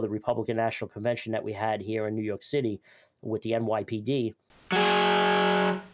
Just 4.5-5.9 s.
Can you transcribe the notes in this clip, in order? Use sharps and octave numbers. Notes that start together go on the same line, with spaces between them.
F#3 G#4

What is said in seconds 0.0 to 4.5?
the Republican National Convention that we had here in New York City with the NYPD,